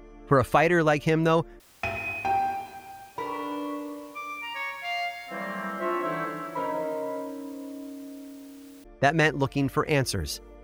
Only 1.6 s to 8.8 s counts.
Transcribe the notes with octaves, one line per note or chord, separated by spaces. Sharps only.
D#7
G5
D4 D#4 A#4 B4 B5 C#6
D6
A#5
C#5
F5
E3 F#3 G3 A3 A#3 C4
C4 D4 F4 C#5 E5
D3 E3 D#4 E4 C5 C#5
C#4 D#4 A#4 C5 B5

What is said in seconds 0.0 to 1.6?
For a fighter like him, though,